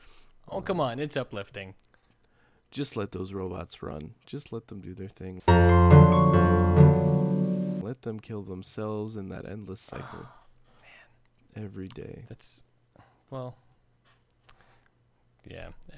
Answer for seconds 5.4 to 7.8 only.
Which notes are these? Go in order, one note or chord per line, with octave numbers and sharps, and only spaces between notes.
F2 A#5
C6
D3 F#3 B3 C6
C#6
F2
D3 F#3 B3